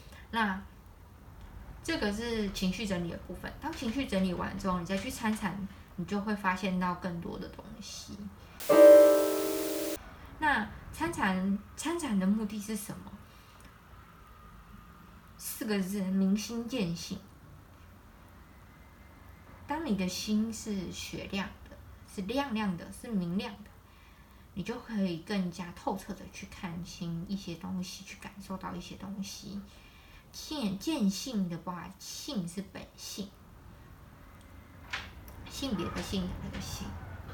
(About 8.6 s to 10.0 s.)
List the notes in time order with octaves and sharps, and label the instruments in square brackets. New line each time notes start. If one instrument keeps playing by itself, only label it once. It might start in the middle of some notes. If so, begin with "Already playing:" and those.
[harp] D#4 E4 G4 A4 C5 D5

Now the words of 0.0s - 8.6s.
那这个是情绪整理的部分。当情绪整理完之后，你再去参禅，你就会发现到更多的东西。